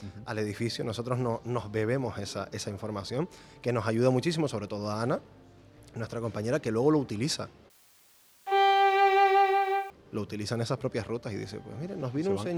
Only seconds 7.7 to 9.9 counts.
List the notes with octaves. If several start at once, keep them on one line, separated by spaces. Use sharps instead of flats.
G4